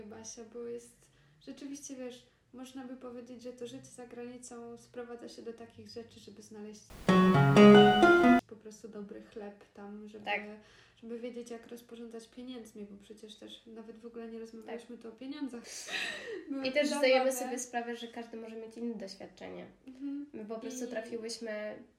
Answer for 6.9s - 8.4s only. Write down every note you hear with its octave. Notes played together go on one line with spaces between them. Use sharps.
F#3
C#3
G#3
F#5
F4
B3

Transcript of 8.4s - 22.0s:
po prostu dobry chleb tam, żeby, Tak. żeby wiedzieć, jak rozporządzać pieniędzmi, bo przecież też nawet w ogóle nie rozmawialiśmy tu o pieniądzach. I też zdajemy sobie sprawę, że każdy może mieć inne doświadczenie. Mhm. My po prostu I- trafiłyśmy